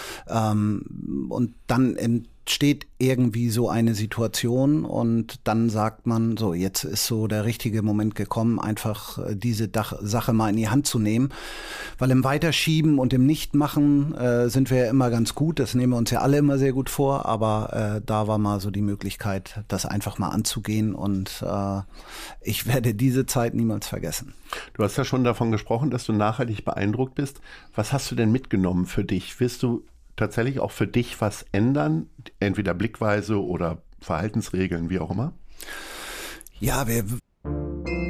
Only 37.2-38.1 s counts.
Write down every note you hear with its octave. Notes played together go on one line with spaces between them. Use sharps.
D2 D3 F3
C2 E3 F3 C7 D#7 E7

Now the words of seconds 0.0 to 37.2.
Ähm, und dann entsteht irgendwie so eine Situation und dann sagt man, so, jetzt ist so der richtige Moment gekommen, einfach äh, diese Dach Sache mal in die Hand zu nehmen. Weil im Weiterschieben und im Nichtmachen äh, sind wir ja immer ganz gut, das nehmen wir uns ja alle immer sehr gut vor, aber äh, da war mal so die Möglichkeit, das einfach mal anzugehen und äh, ich werde diese Zeit niemals vergessen. Du hast ja schon davon gesprochen, dass du nachhaltig beeindruckt bist. Was hast du denn mitgenommen für dich? Wirst du tatsächlich auch für dich was ändern? Entweder Blickweise oder Verhaltensregeln, wie auch immer? Ja, wir,